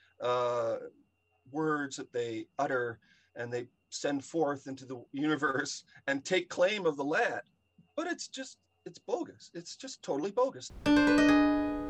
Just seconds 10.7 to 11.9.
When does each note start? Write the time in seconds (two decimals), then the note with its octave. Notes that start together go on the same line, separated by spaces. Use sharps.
10.86 D4
10.96 C5
11.07 B4
11.18 D#5
11.28 G#4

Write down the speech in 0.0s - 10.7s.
uh, words that they utter and they send forth into the universe and take claim of the land. But it's just it's bogus. It's just totally bogus.